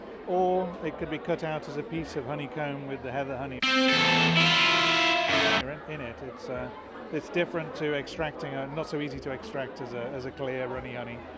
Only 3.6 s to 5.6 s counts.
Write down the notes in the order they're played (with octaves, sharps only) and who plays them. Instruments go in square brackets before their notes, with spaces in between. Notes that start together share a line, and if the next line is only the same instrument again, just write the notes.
[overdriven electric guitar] C4
E2 A4
E4 F4
F#2 A3